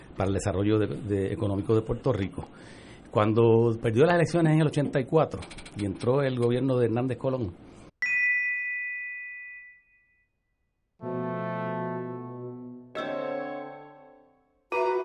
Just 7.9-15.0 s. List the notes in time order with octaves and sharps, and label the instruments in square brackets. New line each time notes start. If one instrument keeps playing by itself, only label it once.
[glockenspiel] B6 D#7
[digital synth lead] B2 [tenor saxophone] F3 [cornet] A3
[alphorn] D3 [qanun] C4 E5 [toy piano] G4 D#5 E6 [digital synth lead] C#5
[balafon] F4 E5 [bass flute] F#4 [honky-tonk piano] B4 [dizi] A#5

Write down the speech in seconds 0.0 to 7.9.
para el desarrollo de, económico de Puerto Rico. Cuando perdió las elecciones en el 84 y entró el gobierno de Hernández Colón,